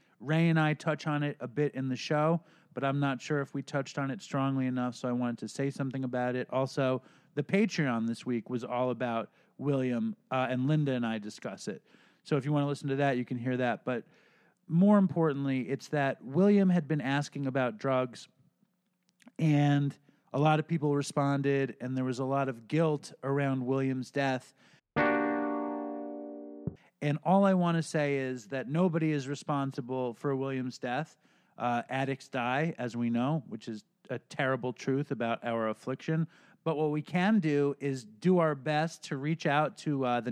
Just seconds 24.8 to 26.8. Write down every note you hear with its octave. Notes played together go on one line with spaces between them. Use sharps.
A#3 D4 F#4 G4